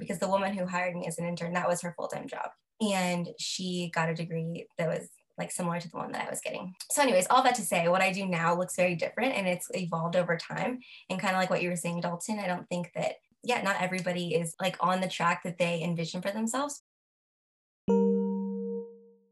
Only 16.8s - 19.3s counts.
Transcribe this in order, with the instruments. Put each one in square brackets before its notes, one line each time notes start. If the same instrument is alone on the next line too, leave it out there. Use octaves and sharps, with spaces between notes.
[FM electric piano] G3 A#4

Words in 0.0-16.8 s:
Because the woman who hired me as an intern, that was her full time job. And she got a degree that was like similar to the one that I was getting. So, anyways, all that to say, what I do now looks very different and it's evolved over time. And kind of like what you were saying, Dalton, I don't think that, yeah, not everybody is like on the track that they envision for themselves.